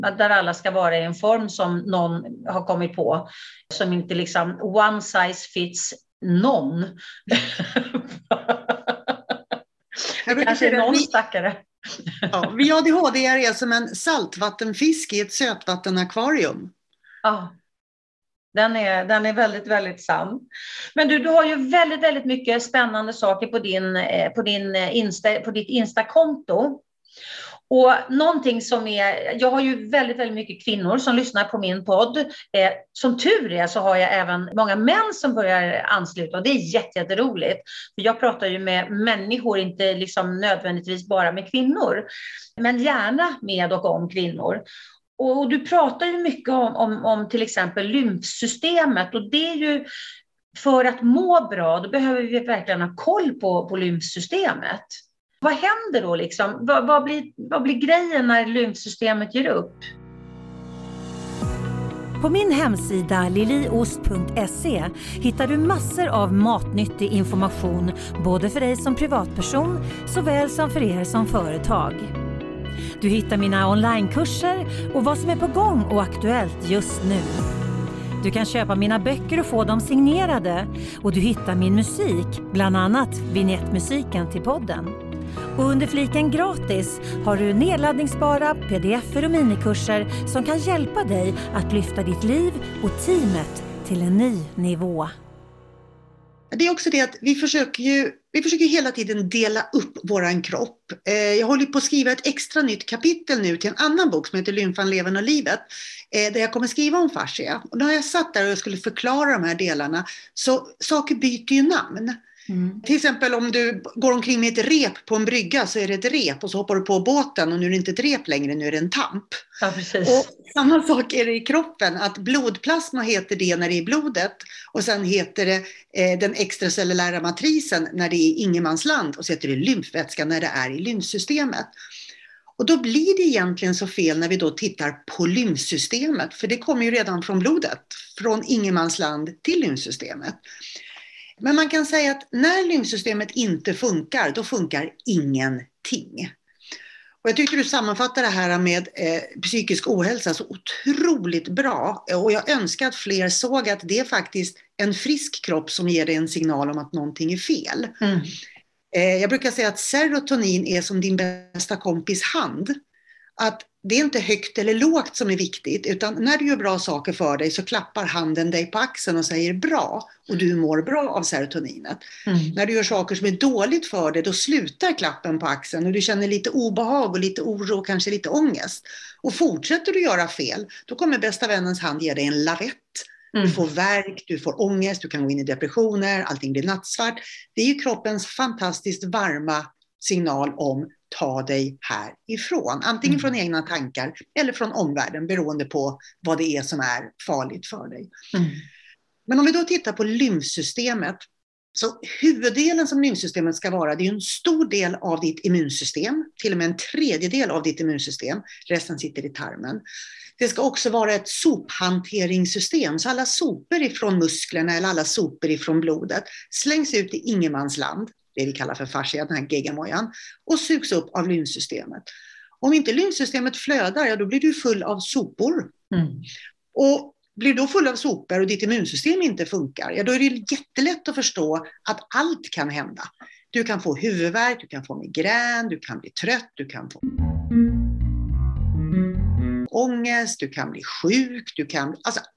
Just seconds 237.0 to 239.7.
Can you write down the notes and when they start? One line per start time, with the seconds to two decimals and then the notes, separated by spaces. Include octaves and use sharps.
237.03 C4
237.18 D#2
237.35 D#2
237.51 A#3
237.68 A#1
238.01 A#1
238.29 C2
238.56 F1
238.74 D#3
238.92 F#3
239.14 F1
239.37 B2